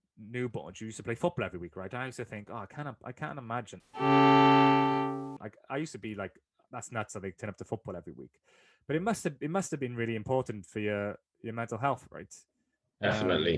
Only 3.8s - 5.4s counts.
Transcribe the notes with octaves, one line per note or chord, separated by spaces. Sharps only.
C#3 G4 A4